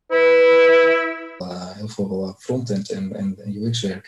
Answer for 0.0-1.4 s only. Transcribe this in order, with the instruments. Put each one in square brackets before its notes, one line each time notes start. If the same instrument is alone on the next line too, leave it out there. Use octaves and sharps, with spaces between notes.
[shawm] E4 [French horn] B4